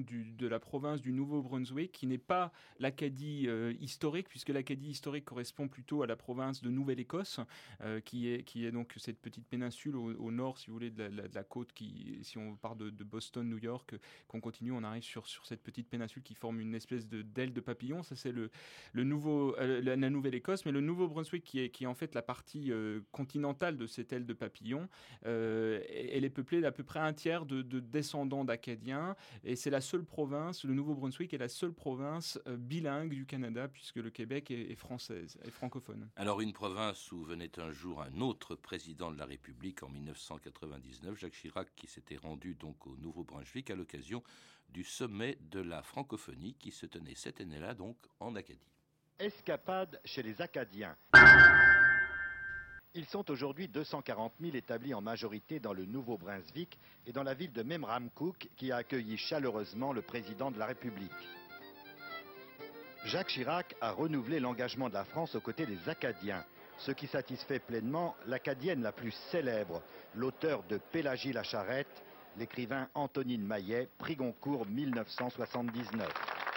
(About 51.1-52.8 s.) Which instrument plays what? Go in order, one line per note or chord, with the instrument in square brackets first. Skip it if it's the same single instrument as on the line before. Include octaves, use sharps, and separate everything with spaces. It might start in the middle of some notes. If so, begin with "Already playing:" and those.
[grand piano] F6 G6 A6 C7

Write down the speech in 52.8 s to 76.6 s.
Ils sont aujourd'hui 240 000 établis en majorité dans le Nouveau-Brunswick et dans la ville de Memramcook qui a accueilli chaleureusement le président de la République. Jacques Chirac a renouvelé l'engagement de la France aux côtés des Acadiens, ce qui satisfait pleinement l'Acadienne la plus célèbre, l'auteur de Pélagie la Charrette, l'écrivain Antonine Maillet, prix Goncourt 1979.